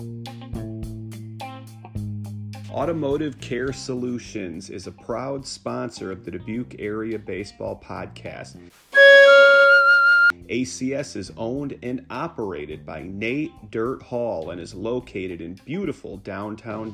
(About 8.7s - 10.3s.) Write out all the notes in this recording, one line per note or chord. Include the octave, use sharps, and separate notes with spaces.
C#5 G#6
F6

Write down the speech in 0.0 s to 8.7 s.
Automotive Care Solutions is a proud sponsor of the Dubuque Area Baseball Podcast.